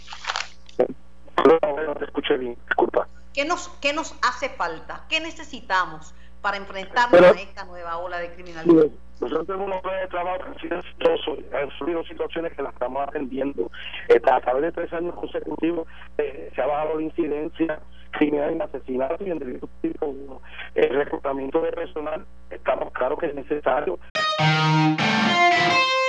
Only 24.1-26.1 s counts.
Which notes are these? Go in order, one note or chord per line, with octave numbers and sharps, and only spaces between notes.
D#5
D#3
G3 A3
F4
F3 E4
C5